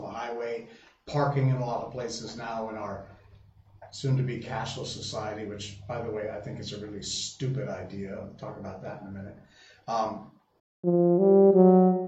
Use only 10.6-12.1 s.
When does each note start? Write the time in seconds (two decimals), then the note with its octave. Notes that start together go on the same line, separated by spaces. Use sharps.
10.84 F3
11.18 G3
11.54 F#3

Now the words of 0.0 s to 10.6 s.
the highway, parking in a lot of places now in our soon-to-be cashless society. Which, by the way, I think is a really stupid idea. I'll talk about that in a minute. Um,